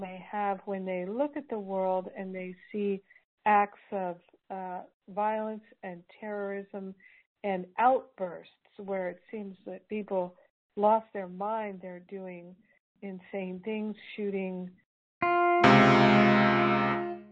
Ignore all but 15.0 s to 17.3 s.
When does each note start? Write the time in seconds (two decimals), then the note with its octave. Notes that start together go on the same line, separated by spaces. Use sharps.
15.22 F4
15.64 C#2 C3 G#3